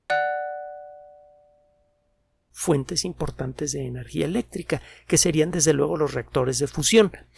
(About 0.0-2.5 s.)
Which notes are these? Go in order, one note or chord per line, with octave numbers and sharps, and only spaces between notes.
D5 F#5 F#6